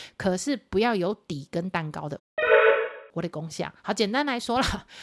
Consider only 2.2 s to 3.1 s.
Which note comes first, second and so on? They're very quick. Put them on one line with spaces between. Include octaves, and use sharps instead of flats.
D#5 B4 A4 C#5